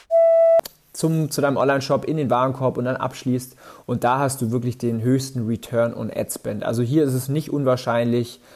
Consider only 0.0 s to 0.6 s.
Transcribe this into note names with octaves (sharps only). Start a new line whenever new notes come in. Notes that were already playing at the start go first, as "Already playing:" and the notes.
E5